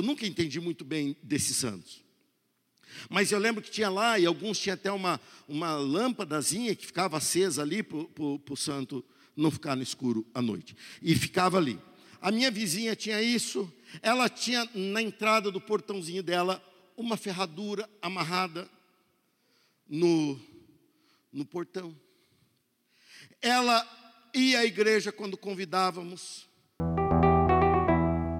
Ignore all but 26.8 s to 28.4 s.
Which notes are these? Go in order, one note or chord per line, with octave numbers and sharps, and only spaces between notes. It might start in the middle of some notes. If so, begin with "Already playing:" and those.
Already playing: E2 E3
G4
E2
G4
E3 F#4
G4
F#4
E2 E4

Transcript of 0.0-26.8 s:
nunca entendi muito bem desses santos. Mas eu lembro que tinha lá, e alguns tinham até uma, uma lâmpadazinha que ficava acesa ali para o santo não ficar no escuro à noite. E ficava ali. A minha vizinha tinha isso, ela tinha na entrada do portãozinho dela uma ferradura amarrada no, no portão. Ela ia à igreja quando convidávamos,